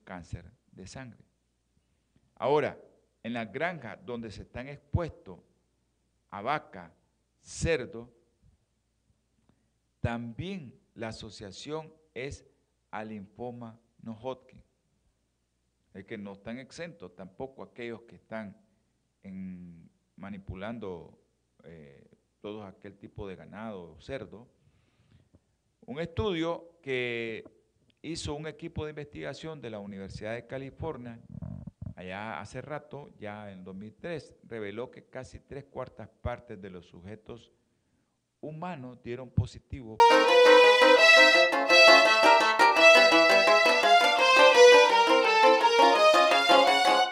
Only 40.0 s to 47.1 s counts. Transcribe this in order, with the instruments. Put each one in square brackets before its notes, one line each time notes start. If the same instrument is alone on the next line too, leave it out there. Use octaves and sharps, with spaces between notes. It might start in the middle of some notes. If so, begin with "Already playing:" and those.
Already playing: [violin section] A#4
[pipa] A3 C4 D#4
[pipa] F3 [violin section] B4
[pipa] A3 C4 D#4
G#3
C4 D#4
[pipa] G#3 [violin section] E5
[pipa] C4 D#4
F3
A3 C#4 F4
[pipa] F3 [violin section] E5
[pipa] A3 C#4 F4
[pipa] A3 [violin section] E5
[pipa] D4 G4 A#4
A3
D4 G4 A#4
[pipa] E3 [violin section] E5
[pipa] G3 B3
[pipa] E3 [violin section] E5
[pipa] G3 B3
G#3
B3 D4
[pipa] G#3 [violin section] F5
[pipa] B3 D4
[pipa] A#3 [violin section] C5
[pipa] D4 G4
[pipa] A#3 [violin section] B4
[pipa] D4 G4
[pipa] G3 [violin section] A#4
[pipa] C4 E4
[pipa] G3 [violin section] A4
[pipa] C4 E4
[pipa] G#3 [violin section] A#4
[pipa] C#4 F4
[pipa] G#3 [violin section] D#5
[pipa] C#4 F4
[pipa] C#3 [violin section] F5
[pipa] F3 G#3 C#4
[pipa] C#3 [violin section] F#5
[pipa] F3 G#3 C#4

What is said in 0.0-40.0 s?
cáncer de sangre. Ahora, en las granjas donde se están expuestos a vaca, cerdo, también la asociación es al linfoma no Hodgkin. Es que no están exentos tampoco aquellos que están manipulando eh, todo aquel tipo de ganado, cerdo. Un estudio que hizo un equipo de investigación de la Universidad de California allá hace rato, ya en 2003, reveló que casi tres cuartas partes de los sujetos humanos dieron positivos